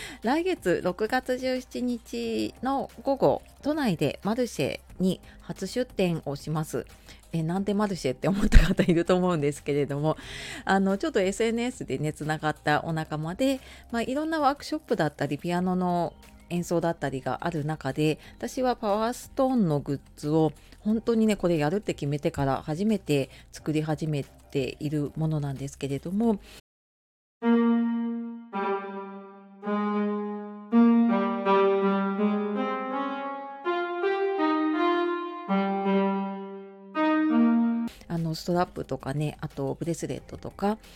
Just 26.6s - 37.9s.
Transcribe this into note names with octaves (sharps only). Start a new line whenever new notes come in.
A#3
G3
G#3
A#3
G3
G3
G3
G#3
C4
C#4
F4
G4
D#4
F4
G3
G3
D#4
A#3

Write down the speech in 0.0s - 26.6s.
来月6月17日の午後、都内でマルシェに初出店をします。えなんでマルシェって思った方いると思うんですけれども あのちょっと SNS でねつながったお仲間で、まあ、いろんなワークショップだったりピアノの 演奏だったりがある中で私はパワーストーンのグッズを本当にねこれやるって決めてから初めて作り始めているものなんですけれども